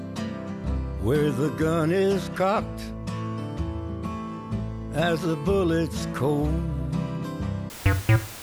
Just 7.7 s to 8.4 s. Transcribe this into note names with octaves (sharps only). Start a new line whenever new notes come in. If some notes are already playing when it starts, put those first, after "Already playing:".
G2
A2